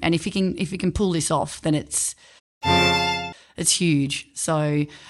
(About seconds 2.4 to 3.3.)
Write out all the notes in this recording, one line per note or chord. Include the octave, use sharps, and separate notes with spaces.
F2 C#3 F3 F5 A5